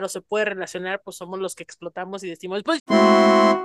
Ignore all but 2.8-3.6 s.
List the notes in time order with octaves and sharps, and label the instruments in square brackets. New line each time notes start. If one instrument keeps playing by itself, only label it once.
[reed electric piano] G#3 A3 [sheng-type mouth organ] C4 E4 C6 [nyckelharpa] F#4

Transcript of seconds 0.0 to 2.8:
o se puede relacionar, pues somos los que explotamos y decimos, pues